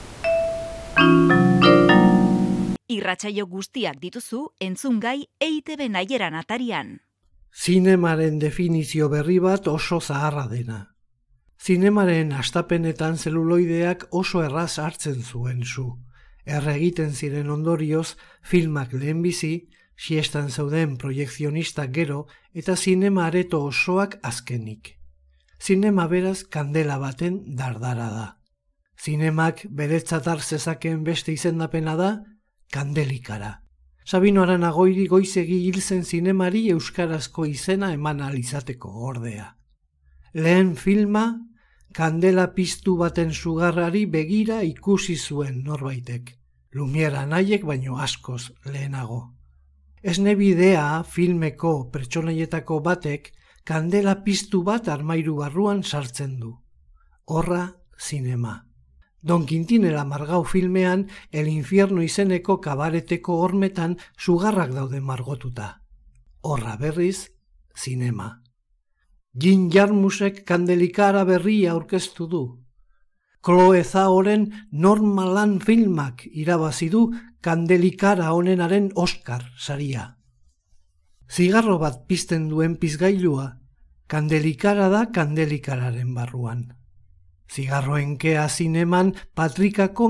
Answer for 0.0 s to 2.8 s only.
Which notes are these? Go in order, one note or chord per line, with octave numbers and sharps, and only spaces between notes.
E5
E3 C#4 D#4 F4
C3 F#3
D4 D#4 F4 A#4 C5 D5
F#3 G3 A#3 D#4